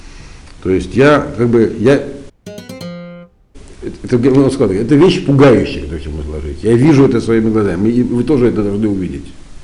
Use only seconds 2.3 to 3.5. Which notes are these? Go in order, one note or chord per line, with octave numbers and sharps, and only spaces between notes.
G#3
B3
C4
F3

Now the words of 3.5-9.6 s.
это, это вещь пугающая, то, чем изложить. Я вижу это своими глазами, и вы тоже это должны увидеть,